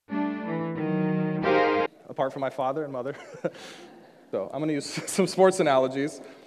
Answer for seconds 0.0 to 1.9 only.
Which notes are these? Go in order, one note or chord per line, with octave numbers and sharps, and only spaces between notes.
G3 A3 D4
E3
D#3 F#3
D#4 G4 G#4 A#4 C5 F5